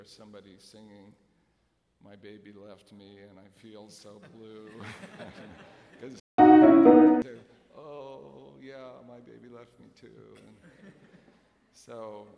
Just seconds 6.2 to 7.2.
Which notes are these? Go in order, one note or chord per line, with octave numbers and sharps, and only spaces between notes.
D#4 F#4
C#4 E4
B3 D#4